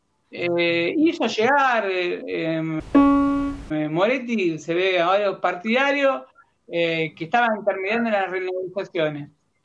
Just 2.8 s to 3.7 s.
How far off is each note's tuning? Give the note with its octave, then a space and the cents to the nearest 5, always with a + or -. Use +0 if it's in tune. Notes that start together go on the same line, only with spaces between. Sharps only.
C#4 +20